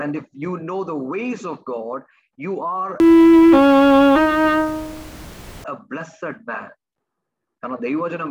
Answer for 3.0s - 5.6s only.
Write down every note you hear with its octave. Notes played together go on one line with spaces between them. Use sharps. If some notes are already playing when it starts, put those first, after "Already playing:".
Already playing: E4
C#4
D#4